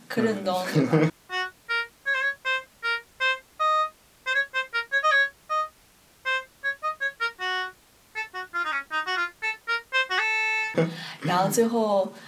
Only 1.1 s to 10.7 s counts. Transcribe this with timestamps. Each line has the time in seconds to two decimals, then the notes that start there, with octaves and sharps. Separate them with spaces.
1.31 F#4
1.69 A#4
2.06 C#5
2.15 C5
2.22 C#5
2.45 C5
2.83 A#4
3.21 C5
3.60 D#5
4.26 C5
4.35 C#5
4.54 C5
4.74 A#4
4.92 C#5
5.03 D#5
5.11 C#5
5.50 D#5
6.26 C5
6.64 C#5
6.83 D#5
7.01 C#5
7.21 A#4
7.40 F#4
8.16 A4
8.34 F#4
8.54 F4
8.65 D#4
8.72 C#4
8.92 D#4
9.06 F#4
9.17 F4
9.43 A4
9.68 A#4
9.93 C5
10.10 F#4
10.19 A4